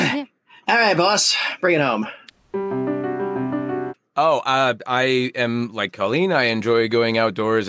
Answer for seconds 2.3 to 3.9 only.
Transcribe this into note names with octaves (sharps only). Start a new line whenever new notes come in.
G3
C3
D4
F#4
G3
C3
D4
F#4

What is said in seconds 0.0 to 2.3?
All right, boss, bring it home.